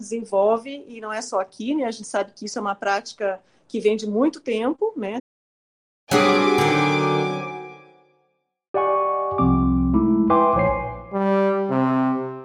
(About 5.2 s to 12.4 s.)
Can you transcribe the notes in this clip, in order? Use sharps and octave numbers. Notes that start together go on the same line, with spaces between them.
F#3 G3 B3 C4 D4 G#4 G#5 D6
D3 D#3
G4 D5 D#5 F#5 G#5 C#6
C2 C3 F3 C4 D6
G#3 A3 D#4 E4
B4 E5 G5 G#5 C6 D6
A#1 C5 C#5 G#5 C7
G3
C3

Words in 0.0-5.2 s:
desenvolve, e não é só aqui, né? A gente sabe que isso é uma prática que vem de muito tempo, né?